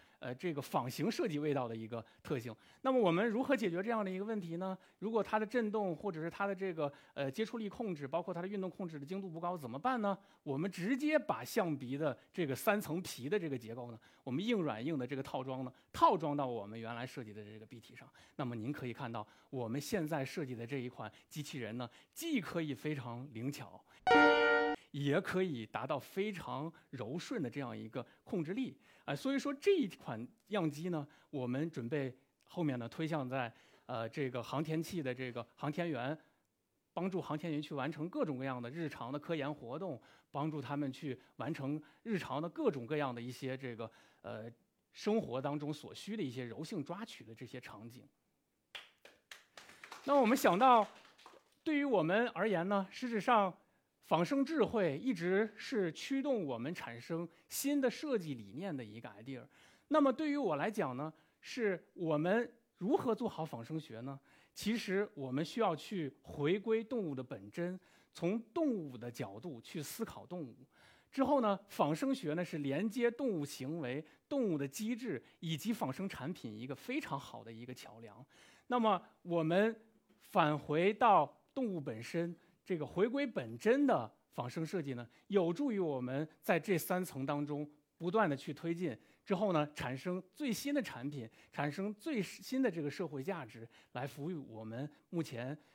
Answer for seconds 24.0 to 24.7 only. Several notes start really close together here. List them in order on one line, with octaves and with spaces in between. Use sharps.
F#5 A#4 D4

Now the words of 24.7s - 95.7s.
也可以达到非常柔顺的这样一个控制力。啊，所以说这一款样机呢，我们准备后面呢推向在呃这个航天器的这个航天员，帮助航天员去完成各种各样的日常的科研活动，帮助他们去完成日常的各种各样的一些这个呃生活当中所需的一些柔性抓取的这些场景。那我们想到，对于我们而言呢，事实上。仿生智慧一直是驱动我们产生新的设计理念的一个 idea。那么对于我来讲呢，是我们如何做好仿生学呢？其实我们需要去回归动物的本真，从动物的角度去思考动物。之后呢，仿生学呢是连接动物行为、动物的机制以及仿生产品一个非常好的一个桥梁。那么我们返回到动物本身。这个回归本真的仿生设计呢，有助于我们在这三层当中不断的去推进，之后呢，产生最新的产品，产生最新的这个社会价值，来服务我们目前